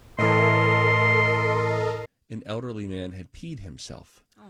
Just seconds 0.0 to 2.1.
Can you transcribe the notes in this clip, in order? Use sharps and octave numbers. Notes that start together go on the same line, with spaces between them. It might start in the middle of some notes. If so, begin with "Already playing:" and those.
A2 E3 A4 A#4 D#5 C6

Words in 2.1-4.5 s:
an elderly man had peed himself.